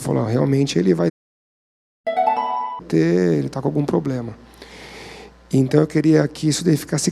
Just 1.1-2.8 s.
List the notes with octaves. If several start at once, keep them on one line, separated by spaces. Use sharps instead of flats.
E5
F#5
A5
B5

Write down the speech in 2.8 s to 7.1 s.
ter, ele está com algum problema. Então eu queria que isso daí ficasse